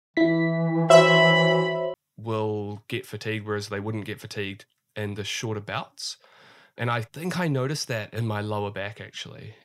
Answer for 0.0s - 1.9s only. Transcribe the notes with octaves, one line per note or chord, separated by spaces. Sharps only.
E3 E4 B6
F#4 C5 C#5 E5 B5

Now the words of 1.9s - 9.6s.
will get fatigued, whereas they wouldn't get fatigued in the shorter bouts. And I think I noticed that in my lower back actually.